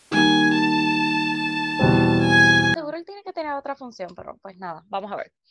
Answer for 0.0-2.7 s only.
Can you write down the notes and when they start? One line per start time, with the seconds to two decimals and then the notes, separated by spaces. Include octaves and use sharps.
0.11 D#3 G3 A#3 G#5
0.54 A5
1.37 A5
1.79 E2 B2 G3 C4
2.22 G#5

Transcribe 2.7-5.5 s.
seguro él tiene que tener otra función, pero pues nada, vamos a ver.